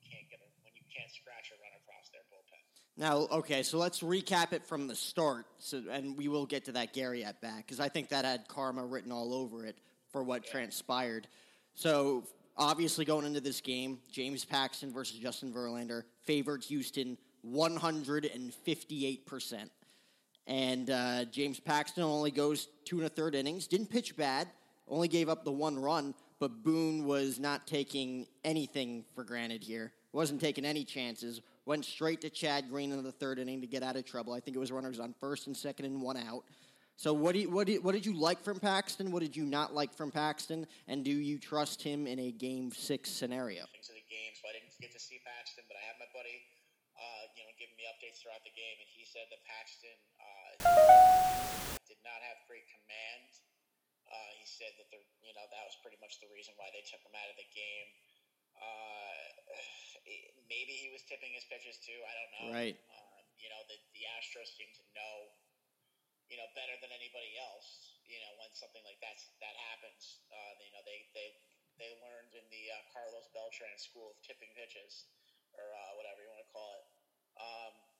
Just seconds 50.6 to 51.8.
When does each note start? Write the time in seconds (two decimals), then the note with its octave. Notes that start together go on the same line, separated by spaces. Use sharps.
50.65 F5
50.77 D#5
50.89 F#5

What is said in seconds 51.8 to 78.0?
did not have great command uh, he said that the you know that was pretty much the reason why they took him out of the game. Uh, maybe he was tipping his pitches too. I don't know. Right. Um, you know the the Astros seem to know you know better than anybody else. You know when something like that that happens. Uh, you know they they they learned in the uh, Carlos Beltran school of tipping pitches or uh, whatever you want to call it. Um,